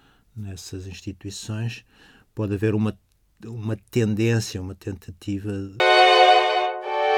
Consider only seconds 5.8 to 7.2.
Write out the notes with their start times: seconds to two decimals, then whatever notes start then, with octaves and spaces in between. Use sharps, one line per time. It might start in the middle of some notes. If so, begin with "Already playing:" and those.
Already playing: F#4 A4 C5 D#5 F#5
6.86 F#4 A4 D5 G5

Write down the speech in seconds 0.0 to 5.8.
nessas instituições, pode haver uma uma tendência, uma tentativa,